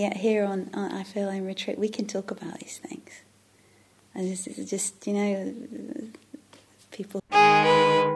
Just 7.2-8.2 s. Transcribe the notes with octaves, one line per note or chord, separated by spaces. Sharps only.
D#3 G#3 G#4
B4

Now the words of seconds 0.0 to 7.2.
yet, here on, I feel in retreat, we can talk about these things. And it's just, you know, people